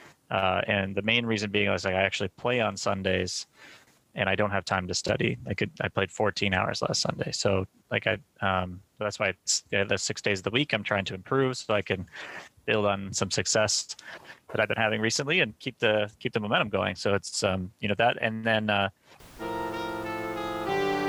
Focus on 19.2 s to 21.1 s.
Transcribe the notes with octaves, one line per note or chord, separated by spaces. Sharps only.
A2 F3 A#4
A#4
A4
G#4
G2 D3 F#3 G4